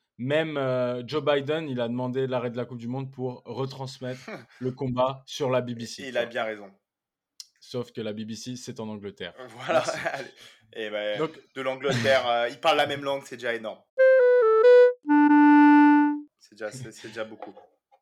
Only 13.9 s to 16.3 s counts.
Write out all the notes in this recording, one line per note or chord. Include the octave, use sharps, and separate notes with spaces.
C5
B4
A4
B4
D4
D4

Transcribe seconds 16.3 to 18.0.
C'est déjà, c'est déjà beaucoup.